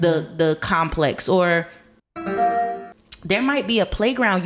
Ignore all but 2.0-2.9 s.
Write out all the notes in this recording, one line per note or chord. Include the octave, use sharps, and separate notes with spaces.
E4
G3
A#3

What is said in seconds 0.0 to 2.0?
the the complex or